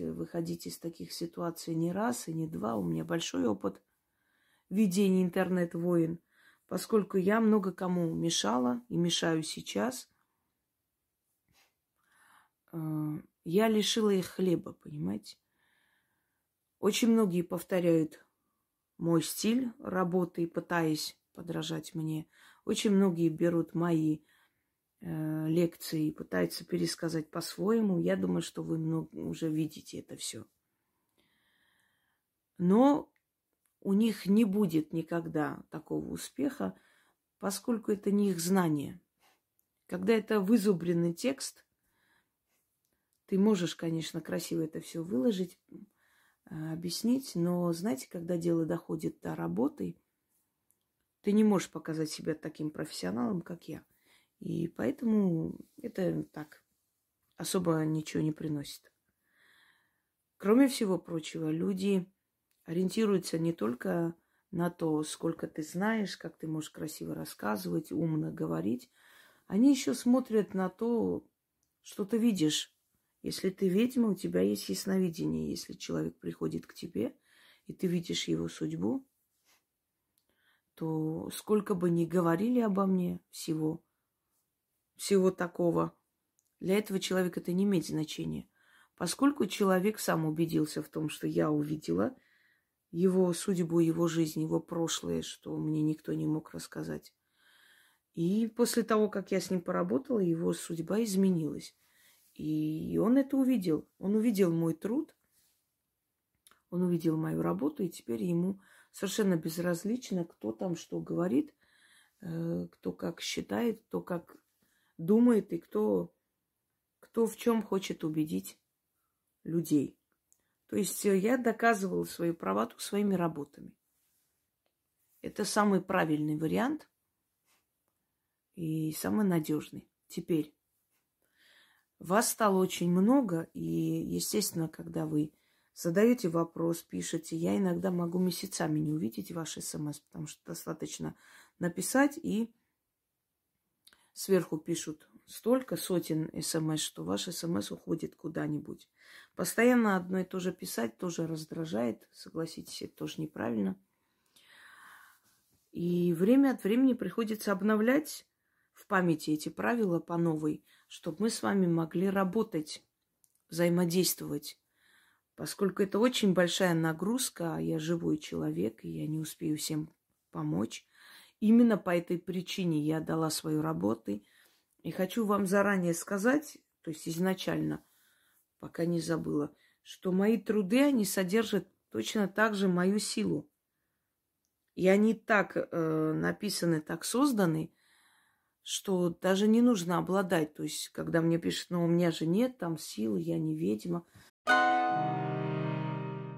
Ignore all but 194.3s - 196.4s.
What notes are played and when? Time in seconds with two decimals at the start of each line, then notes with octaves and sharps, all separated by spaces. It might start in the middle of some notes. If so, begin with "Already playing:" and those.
194.47 C4 E4 A4 D#5 F#5 C6
194.89 C3 D#3 G3